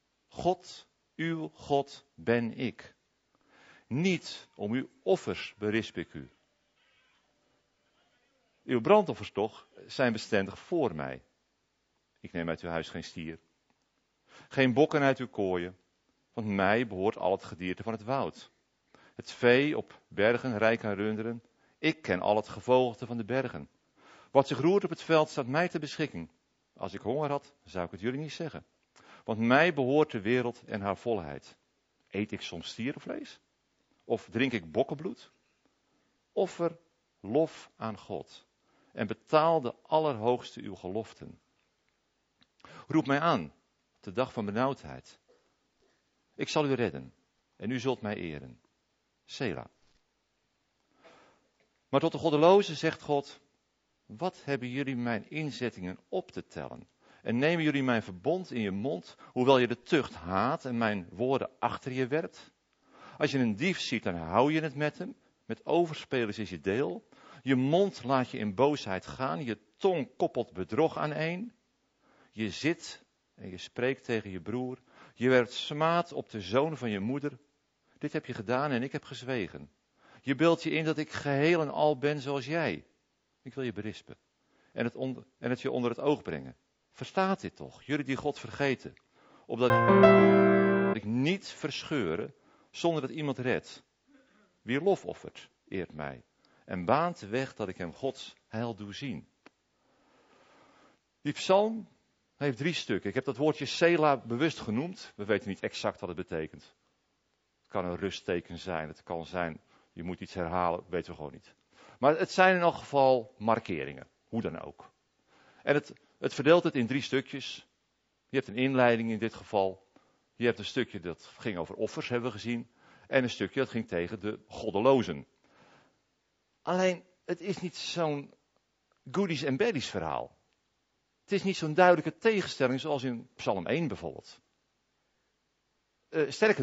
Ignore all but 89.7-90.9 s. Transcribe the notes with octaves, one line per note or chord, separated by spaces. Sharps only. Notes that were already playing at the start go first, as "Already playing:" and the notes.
Already playing: A#2 C5
G3
E5
E4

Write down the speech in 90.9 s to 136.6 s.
ik niet verscheuren zonder dat iemand redt. Wie lof offert, eert mij. En baant de weg dat ik hem Gods heil doe zien. Die psalm heeft drie stukken. Ik heb dat woordje Sela bewust genoemd. We weten niet exact wat het betekent. Het kan een rustteken zijn. Het kan zijn, je moet iets herhalen. Weten we gewoon niet. Maar het zijn in elk geval markeringen. Hoe dan ook. En het, het verdeelt het in drie stukjes. Je hebt een inleiding in dit geval. Je hebt een stukje dat ging over offers, hebben we gezien. En een stukje dat ging tegen de goddelozen. Alleen, het is niet zo'n goodies en baddies verhaal. Het is niet zo'n duidelijke tegenstelling zoals in Psalm 1 bijvoorbeeld. Uh, sterker